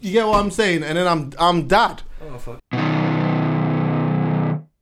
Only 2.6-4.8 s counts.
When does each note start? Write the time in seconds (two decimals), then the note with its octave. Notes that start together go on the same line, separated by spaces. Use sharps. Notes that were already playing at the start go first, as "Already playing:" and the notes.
2.73 B2 D#3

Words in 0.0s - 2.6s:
You get what I'm saying? And then I'm I'm dad. Oh, fuck.